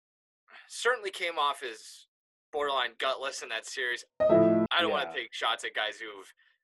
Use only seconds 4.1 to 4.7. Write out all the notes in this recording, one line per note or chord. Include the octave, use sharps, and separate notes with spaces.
D#5
A2 F3 A3 E5